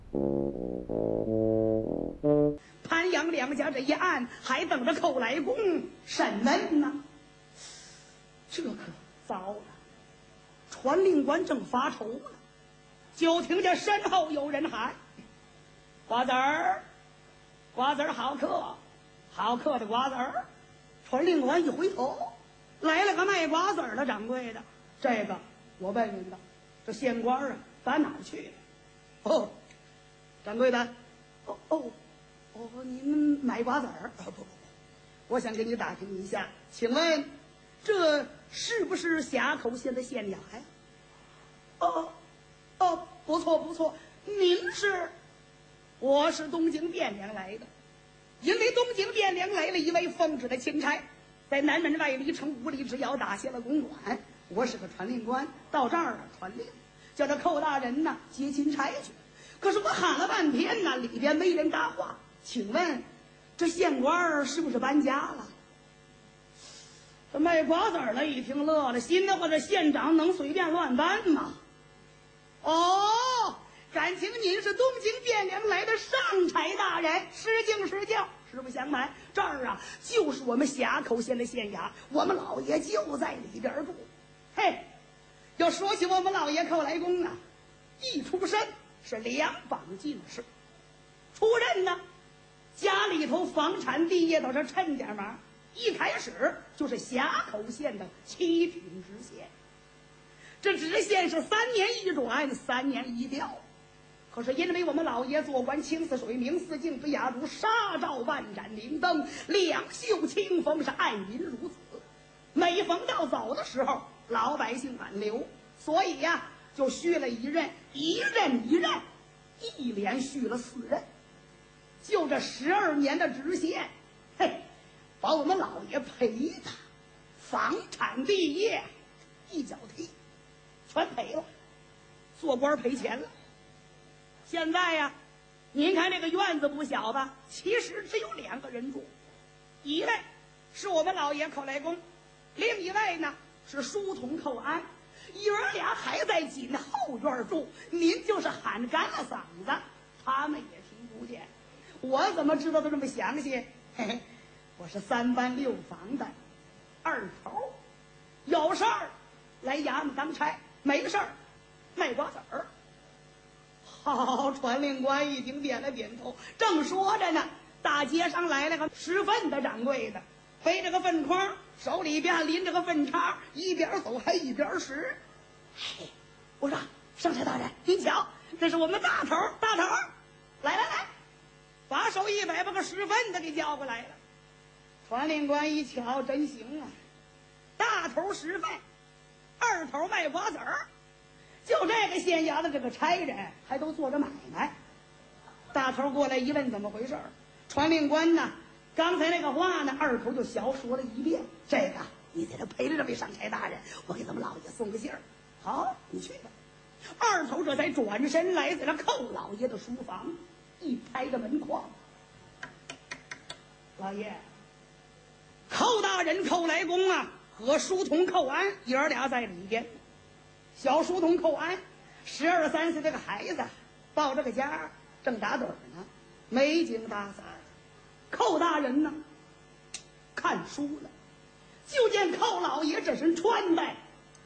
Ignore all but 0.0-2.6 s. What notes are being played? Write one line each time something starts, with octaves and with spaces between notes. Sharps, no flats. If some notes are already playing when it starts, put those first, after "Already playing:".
C#2
B1
A1
A2
E1
D3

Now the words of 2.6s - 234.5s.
潘杨两家这一案还等着寇来公审问呢，这可糟了！传令官正发愁呢，就听见身后有人喊：“瓜子儿，瓜子儿，好客，好客的瓜子儿。”传令官一回头，来了个卖瓜子儿的掌柜的。这个我问您的，这县官啊，打哪儿去了？哦，掌柜的，哦哦。哦，你们买瓜子儿？不不不，我想跟你打听一下，请问这是不是峡口县的县衙呀？哦哦，不错不错，您是？我是东京汴梁来的，因为东京汴梁来了一位奉旨的钦差，在南门外离城五里之遥打下了公馆。我是个传令官，到这儿传令，叫这寇大人呢接钦差去。可是我喊了半天呢，里边没人搭话。请问，这县官是不是搬家了？这卖瓜子儿的一听乐了，心的话，这县长能随便乱搬吗？哦，感情您是东京汴梁来的上差大人，失敬失敬，实不相瞒，这儿啊就是我们峡口县的县衙，我们老爷就在里边住。嘿，要说起我们老爷寇来公啊，一出身是两榜进士，出任呢。家里头房产地业倒是趁点忙，一开始就是峡口县的七品知县。这知县是三年一转，三年一调。可是因为我们老爷做官清似水，明似镜飞雅如纱照万盏明灯，两袖清风是爱民如子。每逢到走的时候，老百姓挽留，所以呀，就续了一任，一任一任，一连续了四任。就这十二年的直线，嘿，把我们老爷赔的，房产地业一脚踢，全赔了，做官赔钱了。现在呀，您看这个院子不小吧？其实只有两个人住，一位是我们老爷寇来公，另一位呢是书童寇安，爷儿俩还在紧后院住。您就是喊干了嗓子，他们也听不见。我怎么知道的这么详细？嘿嘿，我是三班六房的二头，有事儿来衙门当差，没事儿卖瓜子儿。好，传令官一听点了点头，正说着呢，大街上来了个拾粪的掌柜的，背着个粪筐，手里边拎着个粪叉，一边走还一边拾。嘿，我说上差大人，您瞧，这是我们大头，大头，来来来。把手一摆，把个拾粪的给叫过来了。传令官一瞧，真行啊！大头拾粪，二头卖瓜子儿，就这个县衙的这个差人还都做着买卖。大头过来一问，怎么回事儿？传令官呢？刚才那个话呢？二头就小说了一遍。这个你在这陪着这位上差大人，我给咱们老爷送个信儿。好，你去吧。二头这才转身来，在这寇老爷的书房。一拍着门框，老爷，寇大人寇来公啊，和书童寇安爷儿俩在里边。小书童寇安，十二三岁这个孩子，抱着个家正打盹呢，没精打采。寇大人呢，看书了，就见寇老爷这身穿戴，